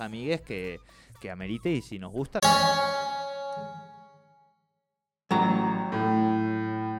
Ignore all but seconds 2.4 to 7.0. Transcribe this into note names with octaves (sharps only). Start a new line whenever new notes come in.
C#4 C#5
A1 F#3 A#5
A2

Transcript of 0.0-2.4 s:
amigues que, que amerite y si nos gusta,